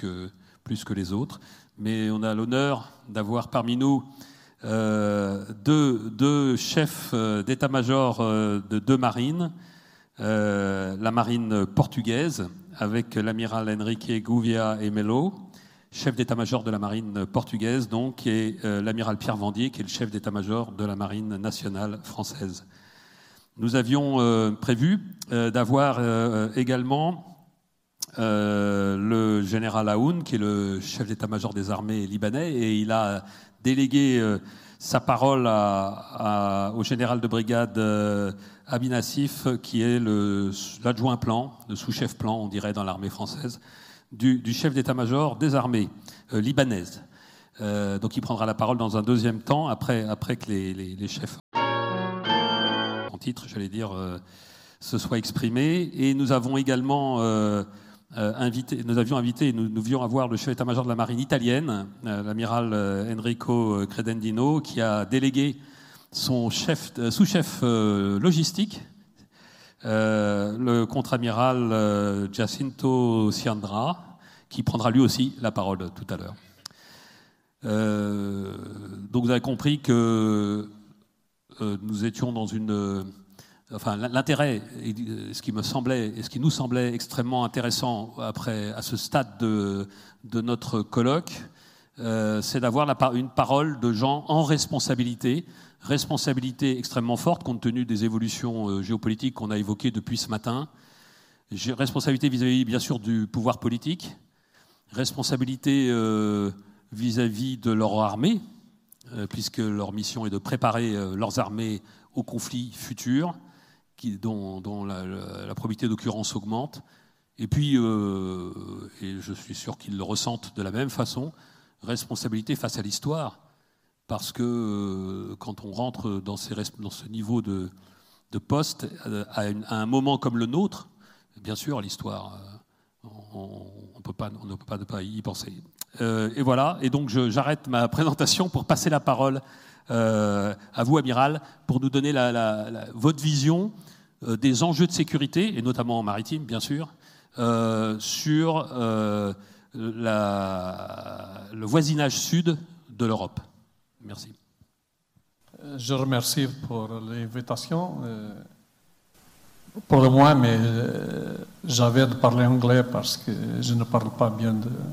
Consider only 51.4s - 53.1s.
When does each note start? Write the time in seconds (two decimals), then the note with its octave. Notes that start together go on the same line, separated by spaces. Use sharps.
51.55 A#2 G3 C#4 C#5 A#5
51.87 F#3
52.25 A2 E3 F3 A#3 A5 G6
52.62 C#4 F#4 B4